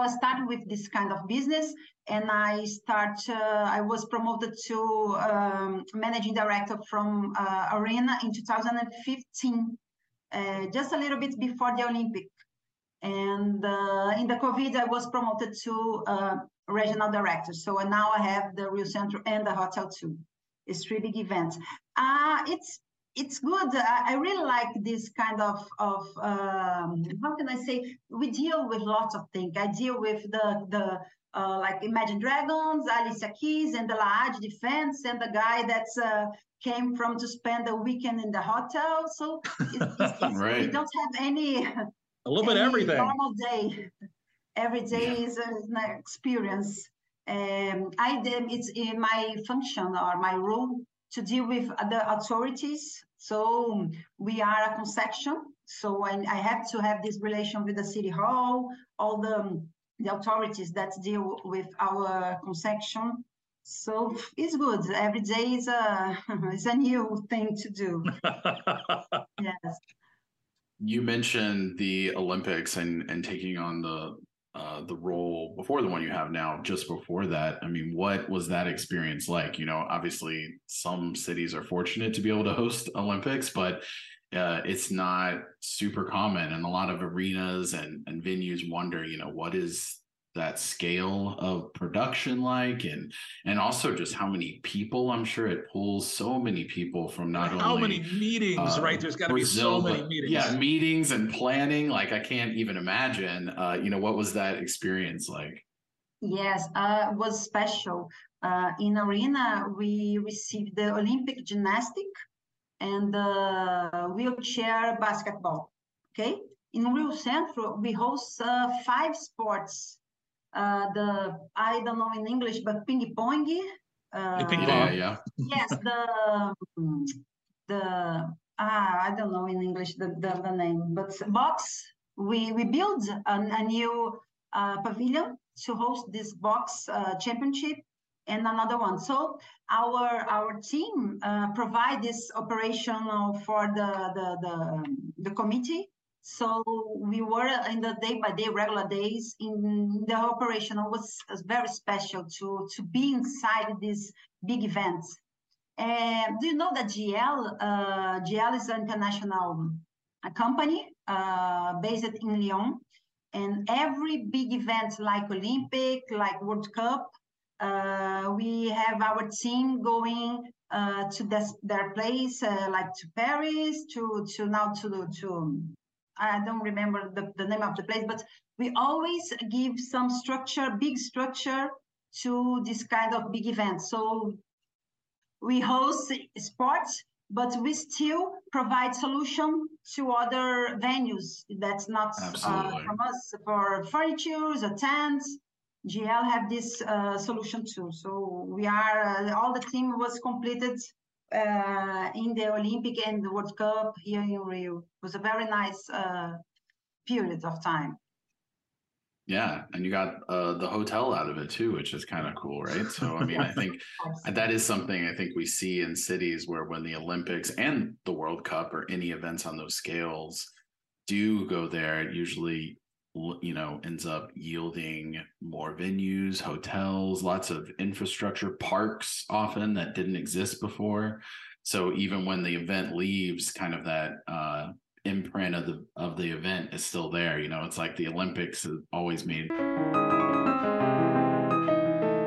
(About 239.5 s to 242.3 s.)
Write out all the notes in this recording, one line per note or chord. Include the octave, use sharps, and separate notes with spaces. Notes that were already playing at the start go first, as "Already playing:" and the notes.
Already playing: E4
C#4
D#3
G#3 D#6
E4 D#6
C#6
C#4 D#6
C4 E6
G#3
C3
E3
C4
G#3
E3 D#6
D#4
E3
A3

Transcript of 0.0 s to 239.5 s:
I started with this kind of business, and I start. Uh, I was promoted to um, managing director from uh, Arena in 2015, uh, just a little bit before the Olympic. And uh, in the COVID, I was promoted to uh, regional director. So now I have the Riocentro and the hotel too. It's three big events. Uh, it's it's good. I, I, really like this kind of of um, how can I say? We deal with lots of things. I deal with the the uh, like Imagine Dragons, Alicia Keys, and the LAAD Defense, and the guy that's uh, came from to spend a weekend in the hotel. So it's, it's, it's, right. we don't have any a little bit everything normal day. Every day yeah. is an experience. Um, I then it's in my function or my role to deal with the authorities. So we are a concession. So I, I have to have this relation with the city hall, all the, the authorities that deal with our concession. So it's good. Every day is a is a new thing to do. yes. You mentioned the Olympics and and taking on the uh, the role before the one you have now, just before that, I mean, what was that experience like? You know, obviously, some cities are fortunate to be able to host Olympics, but uh, it's not super common. And a lot of arenas and, and venues wonder, you know, what is that scale of production like and and also just how many people i'm sure it pulls so many people from not how only how many meetings uh, right? There's got to be so many meetings. yeah meetings and planning like i can't even imagine uh, you know what was that experience like? Yes uh was special. Uh, in arena we received the olympic gymnastic and the wheelchair basketball okay? In Riocentro we host uh, five sports uh, the I don't know in English, but ping pong. Uh, ping pong, yeah. yes, the the ah, I don't know in English the, the, the name, but box. We we build a, a new uh, pavilion to host this box uh, championship and another one. So our our team uh, provide this operational for the the the, the committee so we were in the day by day, regular days in the operation. It was, very special to, to be inside these big events. And do you know that GL, uh, GL is an international uh, company uh, based in Lyon. And every big event like Olympic, like World Cup, uh, we have our team going uh, to this, their place, uh, like to Paris, to to now to to I don't remember the, the name of the place, but we always give some structure, big structure to this kind of big event. So we host sports, but we still provide solution to other venues that's not uh, from us for furniture, or tents. GL have this uh, solution too. So we are uh, all the team was completed uh, in the Olympic and the World Cup here in Rio. It was a very nice uh, period of time. Yeah, and you got uh, the hotel out of it too, which is kind of cool, right? So, I mean, I think that is something I think we see in cities where when the Olympics and the World Cup or any events on those scales do go there, it usually you know ends up yielding more venues hotels lots of infrastructure parks often that didn't exist before. So even when the event leaves kind of that uh, imprint of the of the event is still there you know it's like the olympics always made